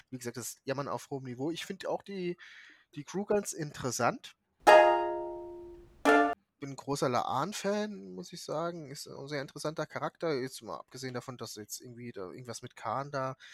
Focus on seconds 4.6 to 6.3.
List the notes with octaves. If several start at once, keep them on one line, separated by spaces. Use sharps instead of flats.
F4 G#4 D#5 A#5
D4 A4 F5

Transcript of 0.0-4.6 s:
wie gesagt, das Jammern auf hohem Niveau. Ich finde auch die, die Crew ganz interessant.